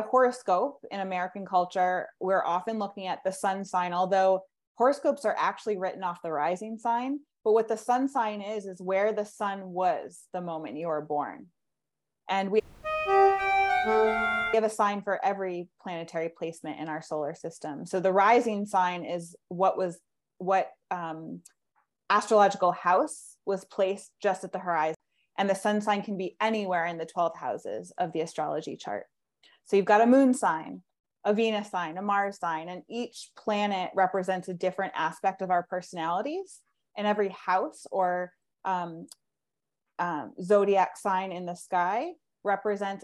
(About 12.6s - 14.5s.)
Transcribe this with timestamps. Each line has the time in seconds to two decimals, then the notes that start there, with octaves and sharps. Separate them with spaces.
12.85 D#5
13.07 G4
13.38 G5
13.69 F#5
13.85 A3
14.06 F5